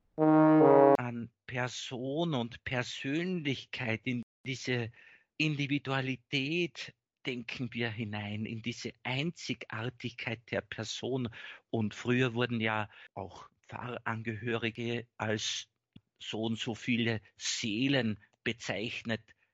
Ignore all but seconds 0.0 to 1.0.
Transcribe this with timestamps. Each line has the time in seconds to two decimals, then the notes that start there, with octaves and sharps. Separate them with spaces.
0.19 D#3
0.61 C#3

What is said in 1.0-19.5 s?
an Person und Persönlichkeit in diese Individualität denken wir hinein, in diese Einzigartigkeit der Person. Und früher wurden ja auch Pfarrangehörige als so und so viele Seelen bezeichnet.